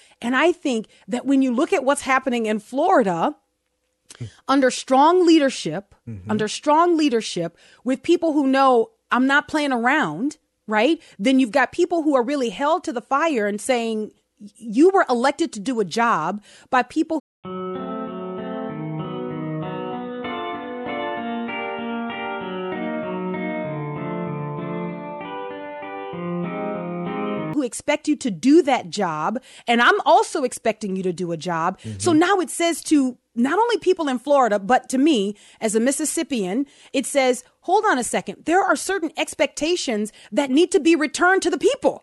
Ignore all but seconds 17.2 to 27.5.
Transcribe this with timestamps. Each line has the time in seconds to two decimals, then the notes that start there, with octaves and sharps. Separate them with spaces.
17.45 F#3
17.75 A3 C4
18.07 F#3
18.38 A3 C4
18.69 D#3
18.99 F#3 B3
19.30 D#3
19.63 F#3 B3
19.93 B3
20.24 D4 F4 A4 D5
20.55 B3
20.86 D4 F4 A4 D5
21.17 A#3
21.48 D4 G4 A#4
21.79 A#3
22.10 D4 G4 A#4
22.41 F#3
22.72 A#3 D#4
23.03 F#3
23.34 A#3 D#4
23.64 D3
23.96 F3 A3 D4
24.27 D3
24.58 F3 A3 D4
24.89 D4
25.21 G4 B4
25.51 D4
25.82 G4 B4
26.13 F3
26.44 G#3 C4 D#4 G4
26.75 F3
27.06 G#3 C4 D#4 G4
27.37 D#3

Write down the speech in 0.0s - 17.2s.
And I think that when you look at what's happening in Florida, under strong leadership, mm-hmm. under strong leadership with people who know I'm not playing around, right? Then you've got people who are really held to the fire and saying, you were elected to do a job by people